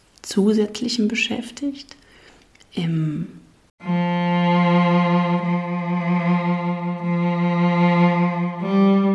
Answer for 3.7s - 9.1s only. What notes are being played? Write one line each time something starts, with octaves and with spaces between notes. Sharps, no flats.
F3
F3
F3
G3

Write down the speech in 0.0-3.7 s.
Zusätzlichem beschäftigt, im